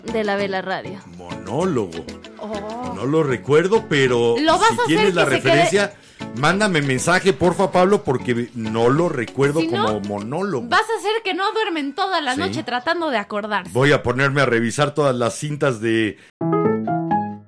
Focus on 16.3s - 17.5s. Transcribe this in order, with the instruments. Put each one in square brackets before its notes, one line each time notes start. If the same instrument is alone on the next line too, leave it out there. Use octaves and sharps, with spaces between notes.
[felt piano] E3
G#4
A2 A4
E3 F5
G#2 G#5